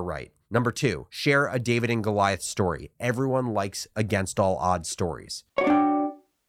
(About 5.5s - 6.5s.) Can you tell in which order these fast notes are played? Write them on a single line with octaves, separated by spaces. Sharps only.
C#5 F#4 D5 D4 G5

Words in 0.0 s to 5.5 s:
right. Number two, share a David and Goliath story. Everyone likes against all odds stories.